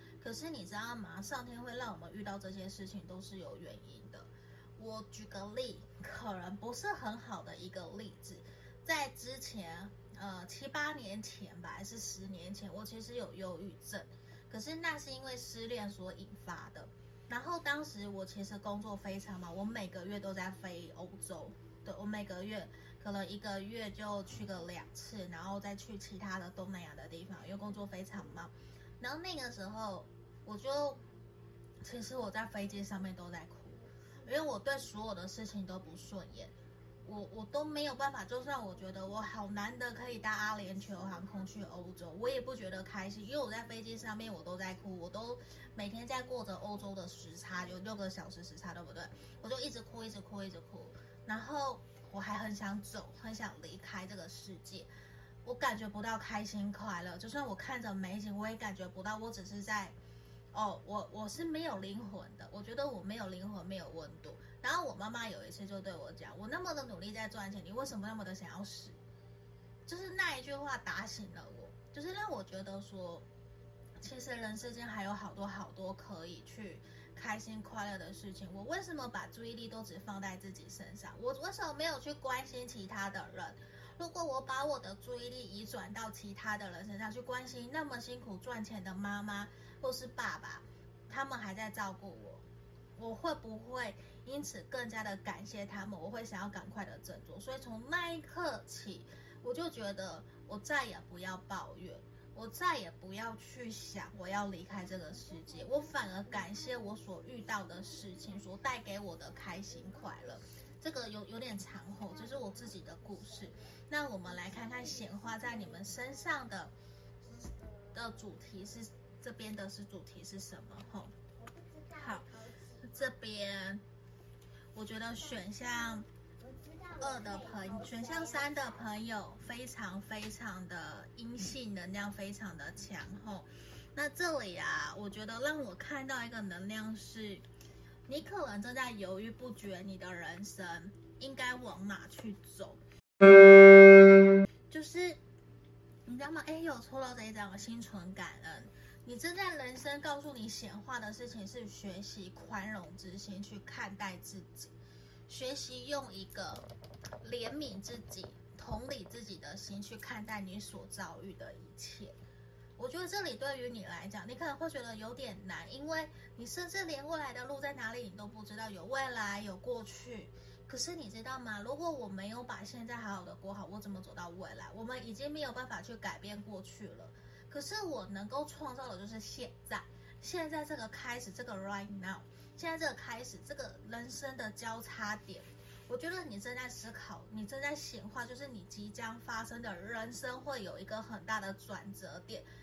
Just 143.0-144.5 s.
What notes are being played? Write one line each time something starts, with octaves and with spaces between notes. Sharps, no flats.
G3